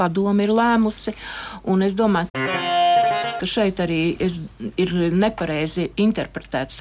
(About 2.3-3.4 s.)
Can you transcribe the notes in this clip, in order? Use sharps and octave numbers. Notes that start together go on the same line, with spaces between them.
C3
F#3
F3
A#3
A3
G#3
A#3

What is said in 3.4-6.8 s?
ka šeit arī es, ir nepareizi interpretēts